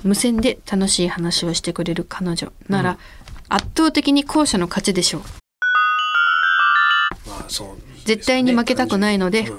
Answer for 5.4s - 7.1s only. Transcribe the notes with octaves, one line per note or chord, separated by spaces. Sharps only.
F#6
D#6
F#7
F6
E6
G6
D6
A6
F#7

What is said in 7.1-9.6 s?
まあそう絶対に負けたくないので、うん。